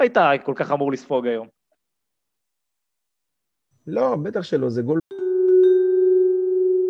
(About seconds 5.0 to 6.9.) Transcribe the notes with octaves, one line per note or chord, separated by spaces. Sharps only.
G4
F#4
F#4
G4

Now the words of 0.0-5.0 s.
היית כל כך אמור לספוג היום. לא, בטח שלא, זה גול